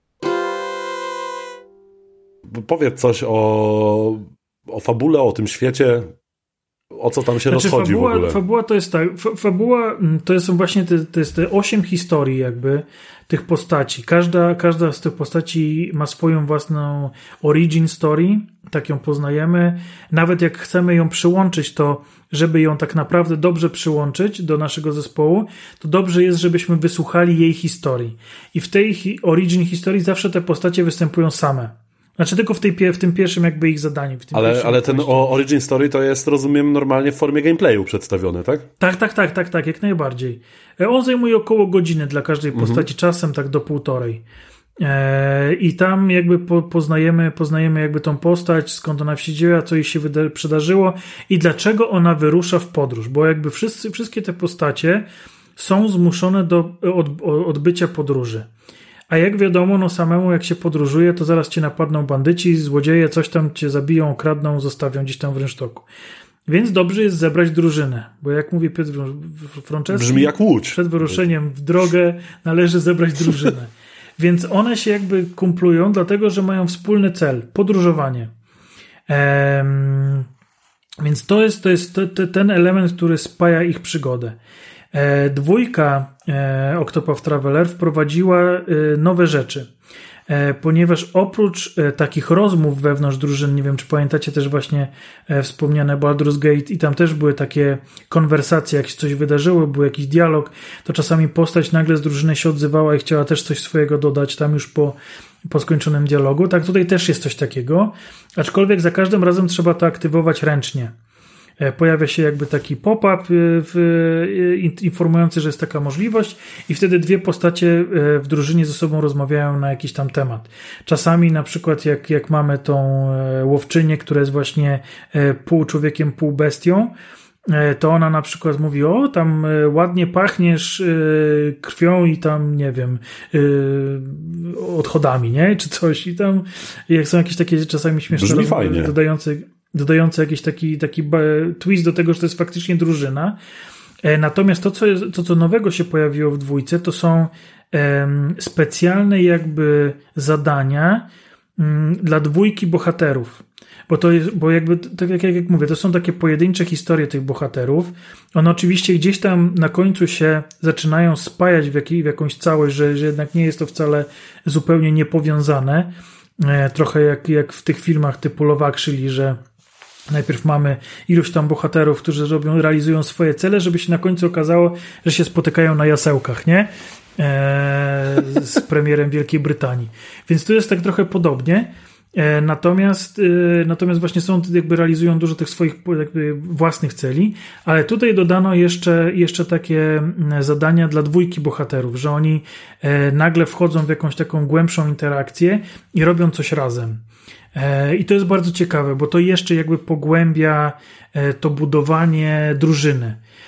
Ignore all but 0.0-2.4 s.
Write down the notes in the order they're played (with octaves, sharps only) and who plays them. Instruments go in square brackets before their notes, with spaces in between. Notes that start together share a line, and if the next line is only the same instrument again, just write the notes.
[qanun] G3 F4 [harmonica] B4 C5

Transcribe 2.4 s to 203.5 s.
powiedz coś o, o fabule, o tym świecie, o co tam się znaczy, rozchodzi fabuła, w ogóle. Fabuła to jest tak, fabuła mm, to są właśnie te, to jest te osiem historii jakby tych postaci. Każda, każda z tych postaci ma swoją własną origin story, tak ją poznajemy. Nawet jak chcemy ją przyłączyć, to żeby ją tak naprawdę dobrze przyłączyć do naszego zespołu, to dobrze jest, żebyśmy wysłuchali jej historii. I w tej origin historii zawsze te postacie występują same. Znaczy tylko w, tej, w tym pierwszym jakby ich zadaniu. ale ale ten Origin Story to jest, rozumiem, normalnie w formie gameplayu przedstawione, tak? Tak, tak, tak, tak, tak, jak najbardziej. E, on zajmuje około godziny dla każdej mhm. postaci, czasem tak do półtorej. E, I tam jakby poznajemy, poznajemy jakby tą postać, skąd ona się dzieje, co jej się przydarzyło i dlaczego ona wyrusza w podróż, bo jakby wszyscy, wszystkie te postacie są zmuszone do od, odbycia podróży. A jak wiadomo, no samemu jak się podróżuje, to zaraz cię napadną bandyci, złodzieje, coś tam cię zabiją, kradną, zostawią gdzieś tam w rynsztoku. Więc dobrze jest zebrać drużynę, bo jak mówi Piotr Franceski, Brzmi jak łódź. przed wyruszeniem w drogę należy zebrać drużynę. Więc one się jakby kumplują, dlatego że mają wspólny cel podróżowanie. Ehm, więc to jest, to jest ten element, który spaja ich przygodę. E, dwójka Octopath Traveler wprowadziła e, nowe rzeczy ponieważ oprócz takich rozmów wewnątrz drużyn, nie wiem czy pamiętacie też właśnie wspomniane Baldur's Gate i tam też były takie konwersacje, jak się coś wydarzyło, był jakiś dialog, to czasami postać nagle z drużyny się odzywała i chciała też coś swojego dodać tam już po, po skończonym dialogu. Tak tutaj też jest coś takiego, aczkolwiek za każdym razem trzeba to aktywować ręcznie. E, pojawia się jakby taki pop-up e, informujący, że jest taka możliwość i wtedy dwie postacie e, w drużynie ze sobą rozmawiają na jakiś tam temat. Czasami na przykład jak, jak mamy tą łowczynię, która jest właśnie pół człowiekiem, pół bestią, e, to ona na przykład mówi, o tam e, ładnie pachniesz krwią i tam, nie wiem, odchodami, nie? Czy coś i tam, jak są jakieś takie czasami śmieszne dodające, dodające jakiś taki, taki twist do tego, że to jest faktycznie drużyna. Natomiast to, co, jest, to, co nowego się pojawiło w dwójce, to są specjalne jakby zadania mm, dla dwójki bohaterów. Bo to jest, bo jakby, tak jak, jak mówię, to są takie pojedyncze historie tych bohaterów. One oczywiście gdzieś tam na końcu się zaczynają spajać w, jak, w jakąś całość, że, że jednak nie jest to wcale zupełnie niepowiązane. E, trochę jak, jak w tych filmach typu Love Actually, że Najpierw mamy iluś tam bohaterów, którzy robią, realizują swoje cele, żeby się na końcu okazało, że się spotykają na jasełkach, nie? E, z premierem Wielkiej Brytanii. Więc tu jest tak trochę podobnie. E, natomiast, e, natomiast właśnie są, jakby realizują dużo tych swoich własnych celi, ale tutaj dodano jeszcze, jeszcze takie mm, zadania dla dwójki bohaterów, że oni nagle wchodzą w jakąś taką głębszą interakcję i robią coś razem. I to jest bardzo ciekawe, bo to jeszcze jakby pogłębia to budowanie drużyny.